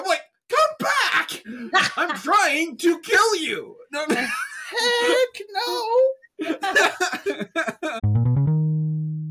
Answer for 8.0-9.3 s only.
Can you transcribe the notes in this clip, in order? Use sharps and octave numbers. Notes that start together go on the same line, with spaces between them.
G#2
A#2
B2
C#3
D#3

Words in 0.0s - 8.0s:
I'm like, come back! I'm trying to kill you. No, Heck no!